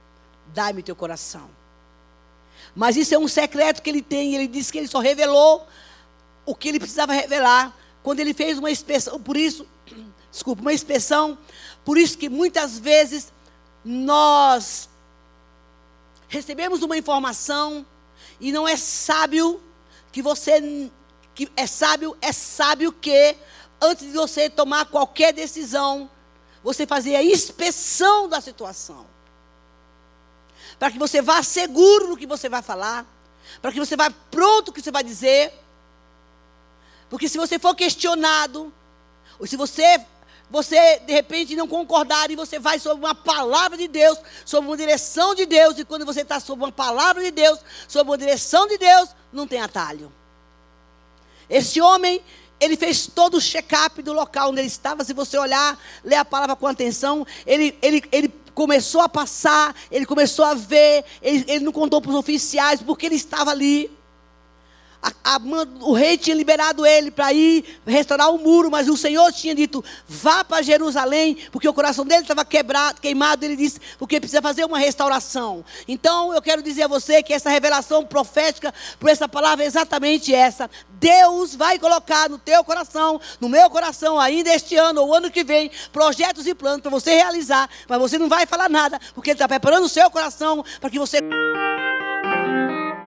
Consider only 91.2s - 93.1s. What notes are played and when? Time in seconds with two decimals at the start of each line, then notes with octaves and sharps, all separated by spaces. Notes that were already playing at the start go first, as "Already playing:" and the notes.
Already playing: D#3
91.32 A#4
91.55 G4
91.78 C5
92.00 G4
92.24 G3 G4
92.31 F3
92.39 G3
92.46 C4
92.69 D#4